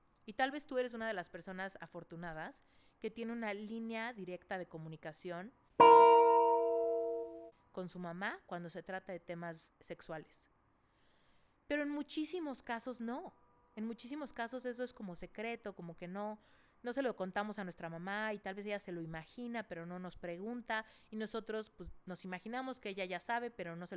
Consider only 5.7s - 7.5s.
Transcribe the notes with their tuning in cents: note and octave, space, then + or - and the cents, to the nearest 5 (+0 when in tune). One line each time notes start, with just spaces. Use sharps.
E4 +20 A#4 +0